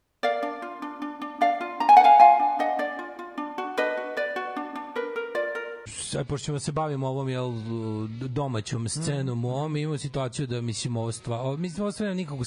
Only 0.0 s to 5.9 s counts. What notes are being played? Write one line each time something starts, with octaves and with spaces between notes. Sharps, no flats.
A#4 D5 F5
D4
F4
D4
D4
D4
D4 D5 F5
F4
D4 A#5
G#5
F#5
B4 F5 G#5
F4 F5 G#5
D4
D4 D#5 F#5
D4 D5
F4
F4
D4
F#4
D4 B4 D#5
F#4
B4 D5
F#4
D4
D4
A#4 B4
A#4
F4 D5
A#4